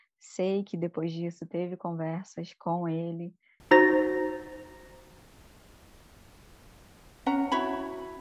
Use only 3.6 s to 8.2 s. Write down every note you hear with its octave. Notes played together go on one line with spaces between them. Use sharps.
D#4 F#4 C5 A#5 A6 A#6
C#4 F#5 A#5
E4 F#4 C#5 B5